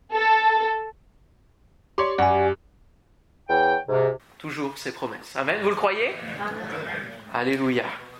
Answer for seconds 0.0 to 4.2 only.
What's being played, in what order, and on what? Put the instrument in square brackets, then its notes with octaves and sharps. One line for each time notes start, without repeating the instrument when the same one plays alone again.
[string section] A4
[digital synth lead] G4 [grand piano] C#5 D5 C6
[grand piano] F#2 [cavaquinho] F#4 [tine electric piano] D5 G#5
[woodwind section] E2 C#5 G5
G#2 C3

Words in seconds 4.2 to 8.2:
toujours ses promesses. Amen, vous le croyez? Alléluia.